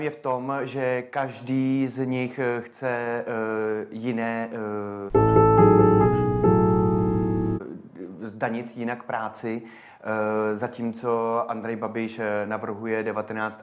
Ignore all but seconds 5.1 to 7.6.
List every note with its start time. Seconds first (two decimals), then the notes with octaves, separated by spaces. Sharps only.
5.14 A1 A4
5.36 A4
5.58 G#2 F#3 G#4
5.79 A4
6.00 B1 G#4
6.43 A2 F#3 A4